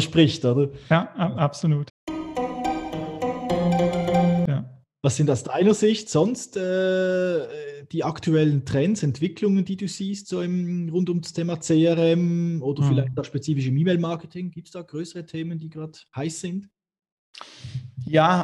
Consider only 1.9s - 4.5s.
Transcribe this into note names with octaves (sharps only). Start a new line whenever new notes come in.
D#4
B3
D#4 G5
D#3
B3
F3 G#5
G5
F3
F5
F3
G5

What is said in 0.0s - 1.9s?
spricht, oder? Ja, absolut,